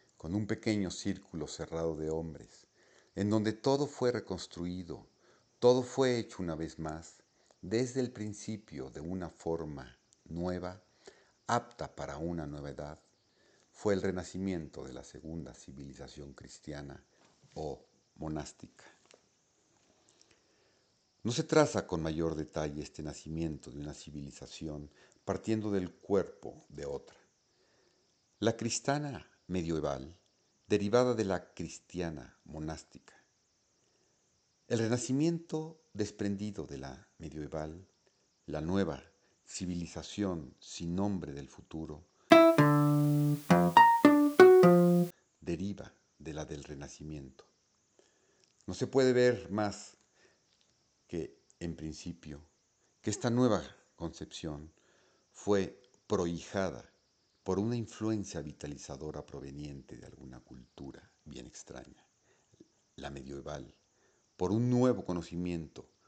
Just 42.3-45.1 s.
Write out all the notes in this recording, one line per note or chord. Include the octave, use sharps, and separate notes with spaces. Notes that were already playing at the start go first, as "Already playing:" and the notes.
E4
D3
F2
A#5
D4
F#4
F3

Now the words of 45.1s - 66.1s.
deriva de la del renacimiento. No se puede ver más que, en principio, que esta nueva concepción fue prohijada por una influencia vitalizadora proveniente de alguna cultura bien extraña, la medieval, por un nuevo conocimiento,